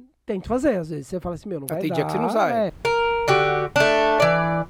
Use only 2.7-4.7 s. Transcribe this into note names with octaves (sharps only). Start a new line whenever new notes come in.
A#4
D3 F#4 G4
A3 D4
E3 D5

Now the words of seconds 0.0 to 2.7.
tento fazer. Às vezes você fala assim, meu, não ah, vai tem dar. dia que você não sai.